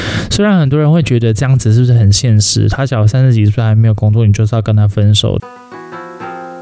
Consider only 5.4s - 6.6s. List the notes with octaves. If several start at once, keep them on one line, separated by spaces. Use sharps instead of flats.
B3
B4
E3 F#4
F3 E4 F#4
F3 C4 G#4 A#4